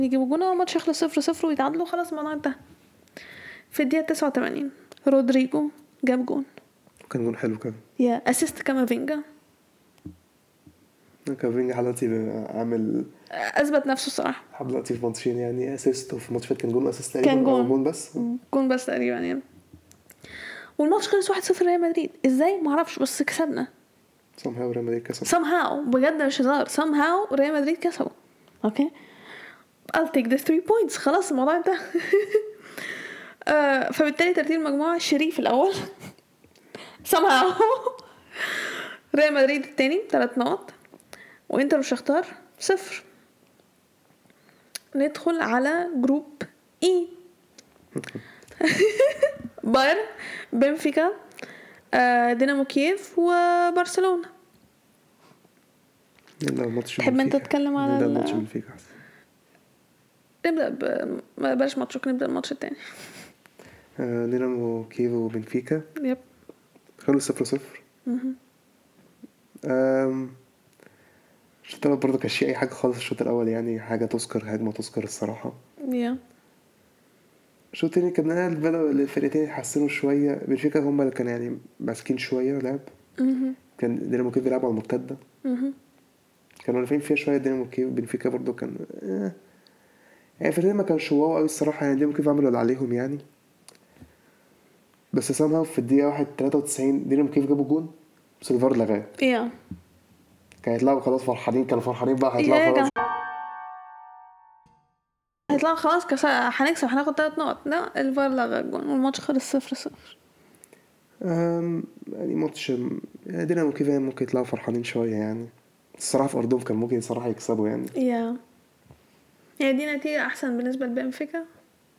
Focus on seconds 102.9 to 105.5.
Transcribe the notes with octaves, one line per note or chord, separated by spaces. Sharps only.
F#5 A5 A#5 C#6 D6 G6